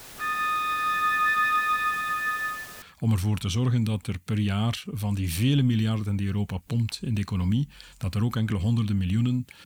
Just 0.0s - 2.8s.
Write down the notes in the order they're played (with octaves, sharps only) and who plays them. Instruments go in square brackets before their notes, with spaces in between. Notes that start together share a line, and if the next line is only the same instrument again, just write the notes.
[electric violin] D#6 A6